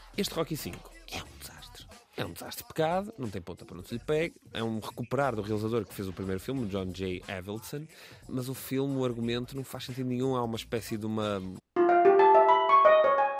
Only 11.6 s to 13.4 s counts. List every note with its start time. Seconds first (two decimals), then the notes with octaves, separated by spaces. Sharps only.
11.76 F4
11.89 F5
12.05 G4
12.19 A5
12.35 E5
12.49 B5
12.69 C#6
12.85 D#5
13.04 C#5
13.18 G#5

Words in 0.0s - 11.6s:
Este Rocky 5 é um desastre. Pecado, não tem ponta para onde se lhe pegue. É um recuperar do realizador que fez o primeiro filme, John J. Avildsen, mas o filme, o argumento, não faz sentido nenhum. Há uma espécie de uma